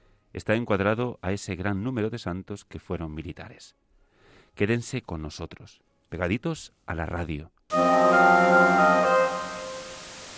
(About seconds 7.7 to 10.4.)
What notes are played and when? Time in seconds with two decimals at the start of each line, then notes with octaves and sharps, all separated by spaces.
7.73 F#2 F3 C4 D#5
8.13 F5
8.52 F5
8.78 D#5
9.05 C5